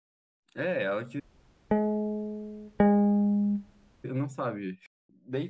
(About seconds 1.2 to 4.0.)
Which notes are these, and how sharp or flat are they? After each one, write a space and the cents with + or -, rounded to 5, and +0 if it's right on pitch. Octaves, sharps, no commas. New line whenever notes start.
G#3 +35
G#3 -25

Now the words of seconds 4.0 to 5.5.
não sabe. Daí